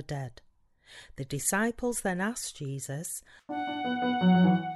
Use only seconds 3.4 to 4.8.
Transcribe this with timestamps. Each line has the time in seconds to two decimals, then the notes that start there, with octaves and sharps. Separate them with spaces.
3.49 D4 F#5
3.67 D4
3.84 B3
4.02 B3
4.21 F#3
4.34 F#3
4.44 E3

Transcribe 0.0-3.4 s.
dead. The disciples then asked Jesus,